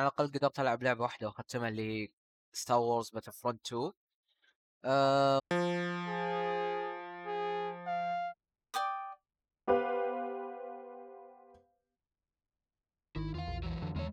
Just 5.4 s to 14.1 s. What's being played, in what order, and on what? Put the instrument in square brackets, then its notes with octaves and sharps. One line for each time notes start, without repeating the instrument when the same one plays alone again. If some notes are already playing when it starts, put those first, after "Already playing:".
[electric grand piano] F3
[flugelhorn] G#4
G#4
F5
[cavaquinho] D5 G5 D6 D#6
[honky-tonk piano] B3 G4 B4 C5 F5
[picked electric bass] G#1 [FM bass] D#3 [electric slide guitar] E4
[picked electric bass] E2 [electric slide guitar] F4 F5
[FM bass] A#1
[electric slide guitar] E3 F#3
[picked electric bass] F2 D3
[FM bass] E2 [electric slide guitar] G#3 C#5